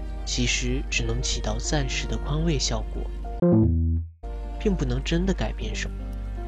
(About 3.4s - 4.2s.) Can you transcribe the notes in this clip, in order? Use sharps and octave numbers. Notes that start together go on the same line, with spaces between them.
F3
A2
E2